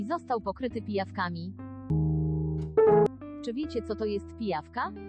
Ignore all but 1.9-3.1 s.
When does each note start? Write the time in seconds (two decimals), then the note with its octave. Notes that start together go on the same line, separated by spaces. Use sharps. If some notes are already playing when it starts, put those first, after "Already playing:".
Already playing: D#2 D#3 G#3
2.77 A4
2.87 E3 A3 G#4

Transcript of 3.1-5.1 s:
Czy wiecie, co to jest pijawka?